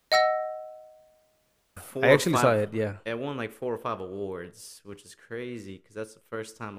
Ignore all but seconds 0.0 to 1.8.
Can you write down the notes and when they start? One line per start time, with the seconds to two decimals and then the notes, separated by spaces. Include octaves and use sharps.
0.12 D#5 F#5 E6 A#6